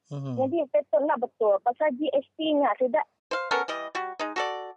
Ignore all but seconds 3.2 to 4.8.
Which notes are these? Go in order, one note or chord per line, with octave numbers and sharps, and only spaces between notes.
C5 F5
B3 C#4 A4 A#4
E3 G3 D#5
G3 F#4
G#3 D#4
F#4 A4 D5